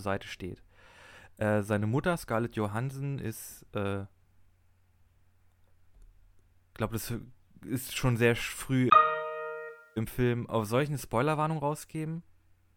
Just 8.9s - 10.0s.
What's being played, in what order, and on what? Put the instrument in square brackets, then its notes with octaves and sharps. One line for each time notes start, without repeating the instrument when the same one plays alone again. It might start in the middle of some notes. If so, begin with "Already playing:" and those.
[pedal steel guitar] A#4 D#5 D#6